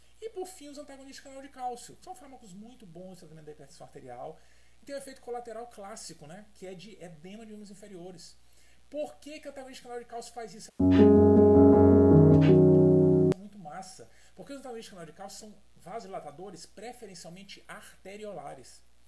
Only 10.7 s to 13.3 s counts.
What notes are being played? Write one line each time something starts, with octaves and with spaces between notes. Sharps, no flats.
F#2
G#3
F#2
G#3
F#2
F#2
G#3
D#3
C#4
F#3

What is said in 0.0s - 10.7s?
E por fim, os antagonistas de canal de cálcio. São fármacos muito bons no tratamento da hipertensão arterial. E tem o efeito colateral clássico, né? Que é de edema de membros inferiores. Por que, que o de canal de cálcio faz isso?